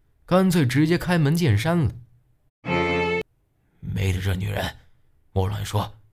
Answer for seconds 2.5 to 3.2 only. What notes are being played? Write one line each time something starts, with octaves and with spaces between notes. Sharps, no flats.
F2 C#3 F3 A4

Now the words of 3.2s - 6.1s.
没的，这女人，莫乱说，